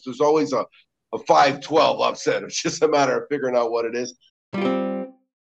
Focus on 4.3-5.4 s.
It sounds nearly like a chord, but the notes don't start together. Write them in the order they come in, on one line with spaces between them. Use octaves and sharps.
G3 F4 G4 C4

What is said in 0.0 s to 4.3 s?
There's always a a 5-12 upset. It's just a matter of figuring out what it is.